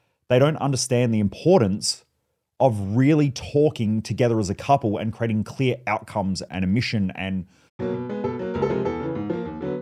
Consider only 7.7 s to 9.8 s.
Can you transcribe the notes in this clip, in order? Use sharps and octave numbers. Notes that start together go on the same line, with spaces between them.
B2 F#3 A#3
B2
G#3 B3
B2 A4
F#3 A#3
C#2 A#4
A4
C3 F3 G#3 A#4
E2 A4
C#3 E3
G#2
F3 A#3
D#2
D3 F#3 B3